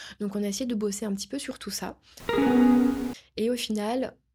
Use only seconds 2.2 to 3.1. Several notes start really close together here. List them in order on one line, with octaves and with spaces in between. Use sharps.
A#4 G#4 C#4 B4 B3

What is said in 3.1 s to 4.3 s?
Et au final,